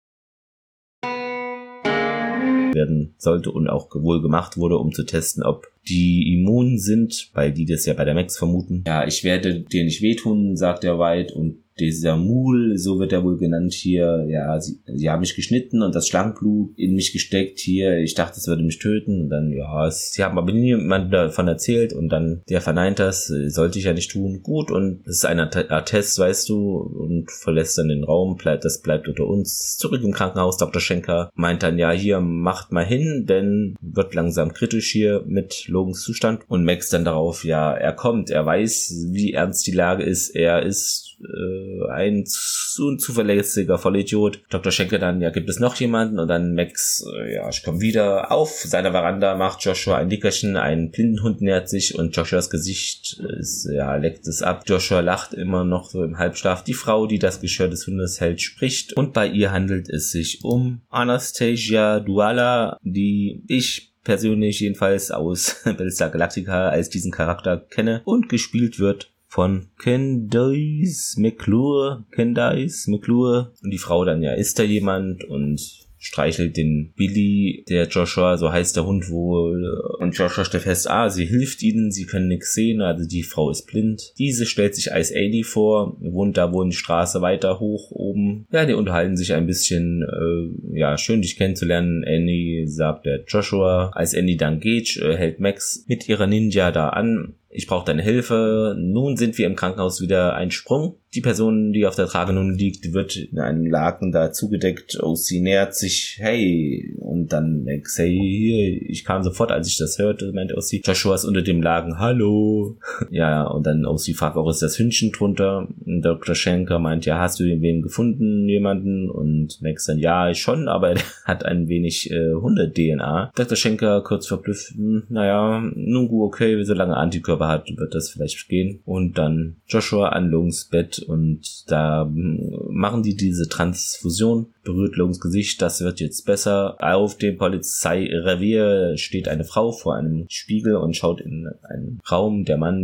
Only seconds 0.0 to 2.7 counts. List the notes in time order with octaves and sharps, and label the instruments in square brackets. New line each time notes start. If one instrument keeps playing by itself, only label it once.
[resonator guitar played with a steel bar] B3
[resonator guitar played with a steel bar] D3 G#3 [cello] A#3
[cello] C4